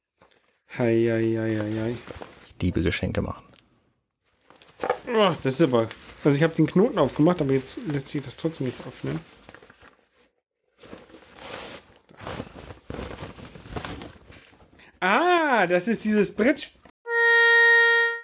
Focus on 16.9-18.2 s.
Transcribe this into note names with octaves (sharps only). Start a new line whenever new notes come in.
A#4